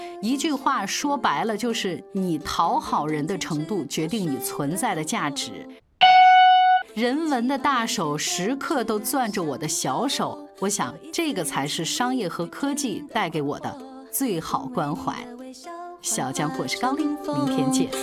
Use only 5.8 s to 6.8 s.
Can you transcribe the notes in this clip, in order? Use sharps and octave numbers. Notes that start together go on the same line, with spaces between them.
F#5